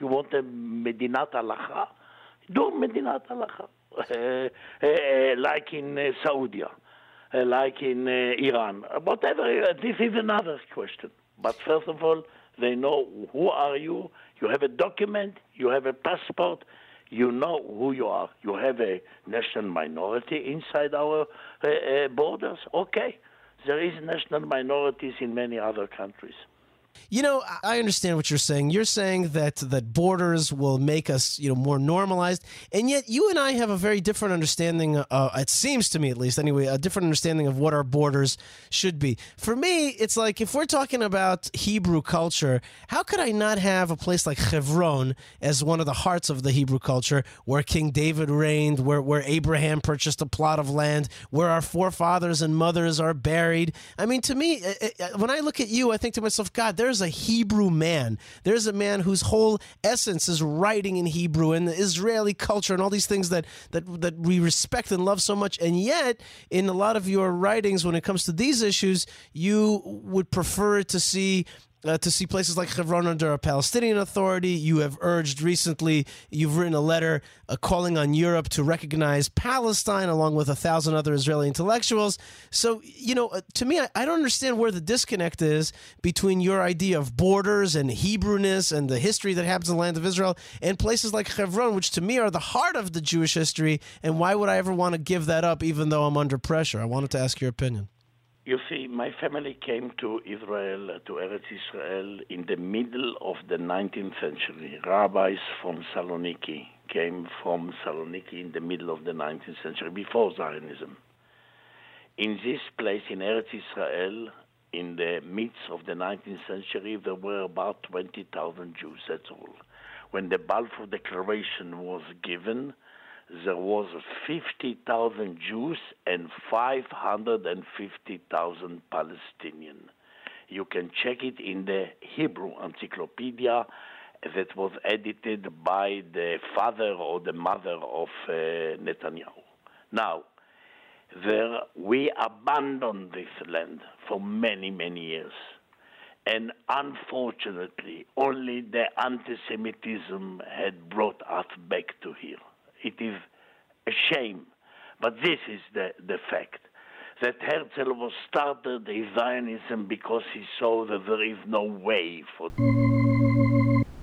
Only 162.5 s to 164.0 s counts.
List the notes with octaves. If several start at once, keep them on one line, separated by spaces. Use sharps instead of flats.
A#2 C#4 C6